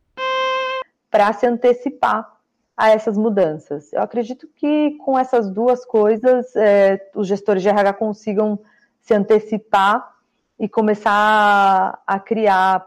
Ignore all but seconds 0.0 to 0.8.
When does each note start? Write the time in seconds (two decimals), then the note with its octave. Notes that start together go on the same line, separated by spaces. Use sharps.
0.19 C5